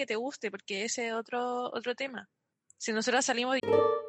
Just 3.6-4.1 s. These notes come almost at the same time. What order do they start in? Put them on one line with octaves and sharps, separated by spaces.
A#4 A4 D5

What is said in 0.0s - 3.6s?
que te guste, porque ese es otro, otro tema. Si nosotros salimos